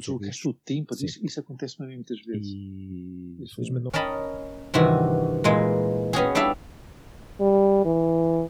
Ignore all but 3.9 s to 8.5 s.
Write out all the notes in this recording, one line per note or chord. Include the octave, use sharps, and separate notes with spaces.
C#4 A#4 D#5 A5 B5
G2 C3 D#3 E3 F#4
A#2 E3 G#3 A#3
B3 C#4 F#4 G#4
G3 D4 E4 A4 E5 F5
G3
E3